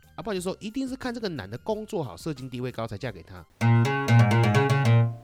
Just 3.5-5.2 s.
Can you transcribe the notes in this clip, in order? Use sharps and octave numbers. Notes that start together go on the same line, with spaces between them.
A#2
C#3
A#2
G#2
A#2
G#2
C#3
C#3
A#2